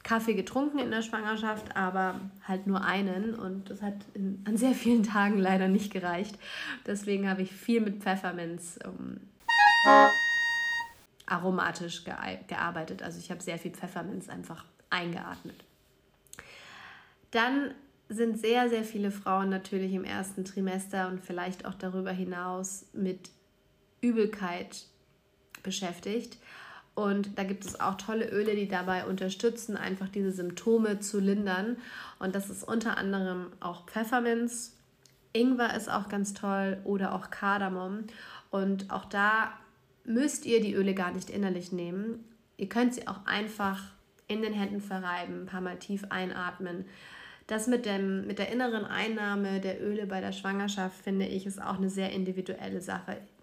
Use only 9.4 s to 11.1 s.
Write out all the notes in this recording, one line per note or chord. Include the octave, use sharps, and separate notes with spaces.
A#5
G#5
A#5
G#3 C#4 F4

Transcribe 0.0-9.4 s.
Kaffee getrunken in der Schwangerschaft, aber halt nur einen und das hat in, an sehr vielen Tagen leider nicht gereicht. Deswegen habe ich viel mit Pfefferminz um,